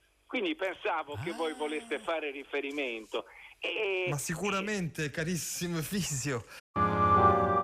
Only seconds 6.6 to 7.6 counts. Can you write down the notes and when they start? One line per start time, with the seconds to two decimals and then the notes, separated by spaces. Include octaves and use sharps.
6.76 F2 G#2 D4 D6
7.16 A#2 F#3 G4